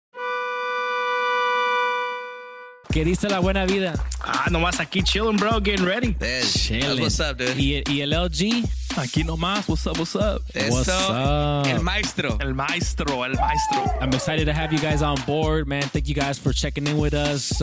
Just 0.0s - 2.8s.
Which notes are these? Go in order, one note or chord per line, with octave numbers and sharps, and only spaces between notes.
B4 D6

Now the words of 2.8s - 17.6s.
¿Qué dice la buena vida? Ah, nomás aquí chilling, bro, getting ready. That's, that's Chilling. what's up, dude. ¿Y, y el LG? Aquí nomás, what's up, what's up? What's up? El maestro. El maestro, el maestro. I'm excited to have you guys on board, man. Thank you guys for checking in with us.